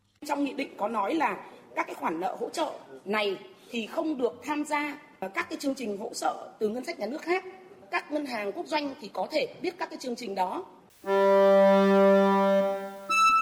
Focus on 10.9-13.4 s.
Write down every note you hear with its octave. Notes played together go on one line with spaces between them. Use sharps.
G3
E6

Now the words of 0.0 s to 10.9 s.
Trong nghị định có nói là các cái khoản nợ hỗ trợ này thì không được tham gia các cái chương trình hỗ trợ từ ngân sách nhà nước khác. Các ngân hàng quốc doanh thì có thể biết các cái chương trình đó